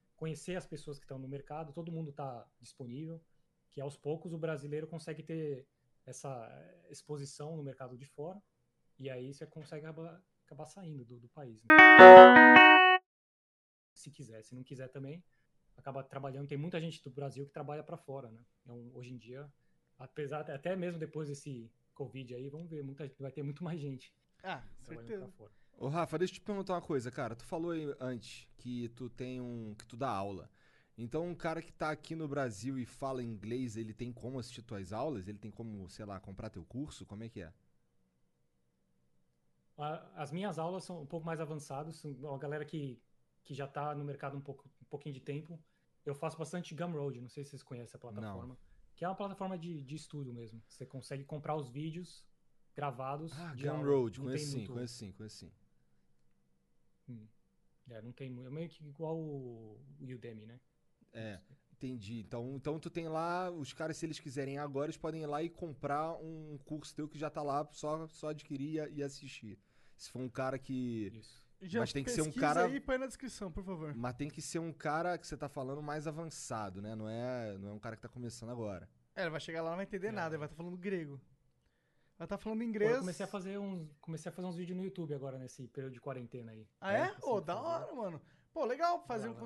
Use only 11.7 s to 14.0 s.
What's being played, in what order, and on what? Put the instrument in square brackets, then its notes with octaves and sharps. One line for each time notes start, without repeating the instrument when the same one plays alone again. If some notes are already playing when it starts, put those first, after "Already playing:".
Already playing: [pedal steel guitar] D#4
F#4
[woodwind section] F#3 [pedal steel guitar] B3
[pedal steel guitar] B3
D#4
F#4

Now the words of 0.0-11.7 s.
conhecer as pessoas que estão no mercado, todo mundo está disponível, que aos poucos o brasileiro consegue ter essa exposição no mercado de fora, e aí você consegue acabar, acabar saindo do, do país, né?